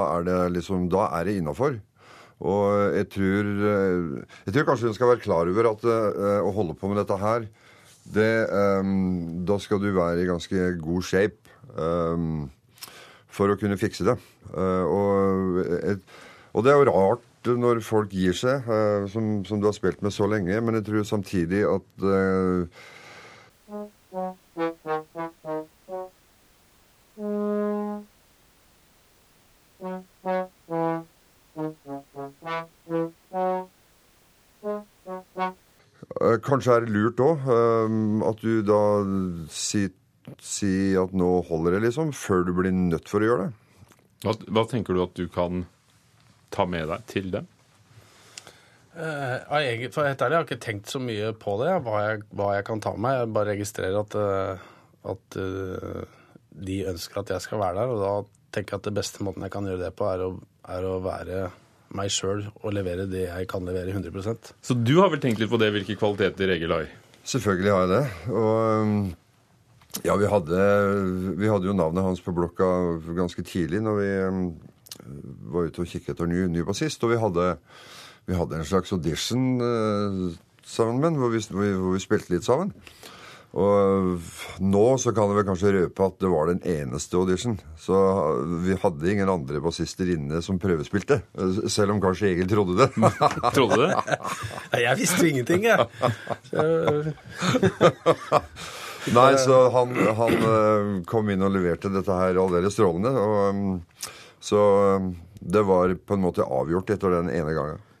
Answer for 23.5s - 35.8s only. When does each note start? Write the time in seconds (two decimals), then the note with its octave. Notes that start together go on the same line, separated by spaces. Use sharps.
23.70 G#3
24.14 F#3
24.57 E3
24.86 D#3
25.16 E3
25.45 D#3
25.89 F#3
27.19 G#3
29.82 F#3
30.26 F#3
30.71 E3
31.57 D#3
31.87 C#3
32.16 C#3
32.45 E3
32.89 E3
33.33 F#3
34.64 G#3
35.07 F#3
35.37 F#3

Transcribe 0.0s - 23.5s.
er det liksom, da er det innafor. Og jeg tror, eh, jeg tror kanskje hun skal være klar over at eh, å holde på med dette her, det, eh, da skal du være i ganske god shape eh, for å kunne fikse det. Eh, og, og det er jo rart når folk gir seg, eh, som, som du har spilt med så lenge, men jeg tror samtidig at eh,